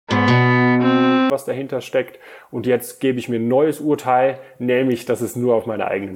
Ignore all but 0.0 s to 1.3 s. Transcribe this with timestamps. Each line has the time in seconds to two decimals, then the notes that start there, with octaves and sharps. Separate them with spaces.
0.10 G#2 B3
0.28 B2
0.81 C4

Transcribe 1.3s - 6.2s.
was dahinter steckt. Und jetzt gebe ich mir ein neues Urteil, nämlich, dass es nur auf meine eigenen